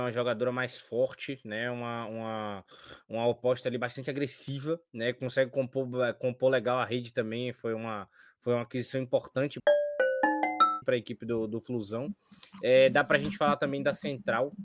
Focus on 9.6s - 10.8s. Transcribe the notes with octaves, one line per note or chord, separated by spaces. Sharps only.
D5
C5
D#4
F#5
E6